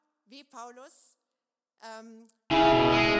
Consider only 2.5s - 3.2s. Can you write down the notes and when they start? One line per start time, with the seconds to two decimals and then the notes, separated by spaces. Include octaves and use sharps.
2.51 C#3 E4 G#4
2.72 B2
2.92 G#3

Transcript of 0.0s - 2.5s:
wie Paulus ähm,